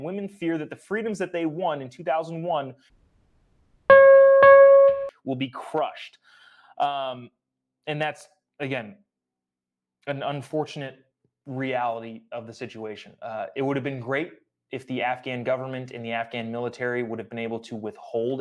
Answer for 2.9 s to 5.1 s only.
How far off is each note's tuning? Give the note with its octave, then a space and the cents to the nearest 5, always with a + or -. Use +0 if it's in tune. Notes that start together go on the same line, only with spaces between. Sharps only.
C#5 -30
C#5 -10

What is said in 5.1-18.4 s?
will be crushed. Um, and that's, again, an unfortunate reality of the situation. Uh, it would have been great if the Afghan government and the Afghan military would have been able to withhold,